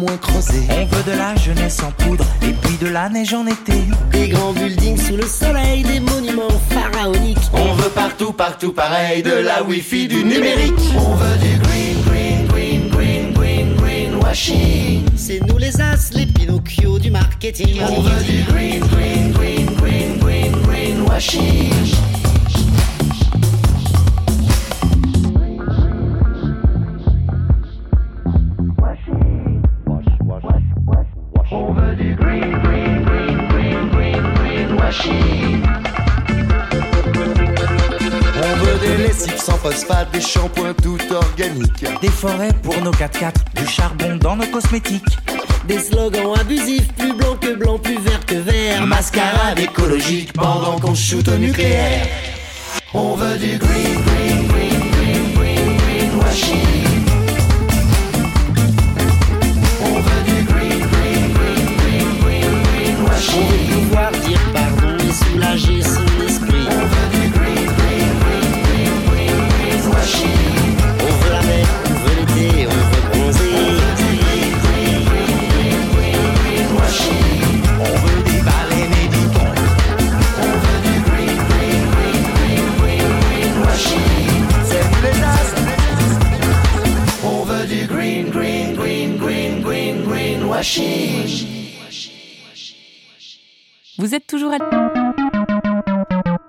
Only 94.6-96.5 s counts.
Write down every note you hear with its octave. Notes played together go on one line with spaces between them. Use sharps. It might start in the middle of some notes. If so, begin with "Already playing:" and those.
Already playing: D#4 E4
A#3 D#4
B3
C#4
G#3
G#3
G#3
G3
F#3
F3